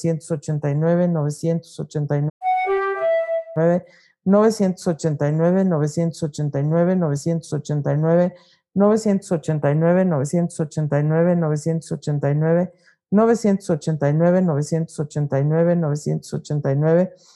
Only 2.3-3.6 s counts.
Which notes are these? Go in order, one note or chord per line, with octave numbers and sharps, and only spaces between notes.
F#5
G4
E5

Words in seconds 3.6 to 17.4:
989, 989, 989, 989, 989, 989, 989, 989,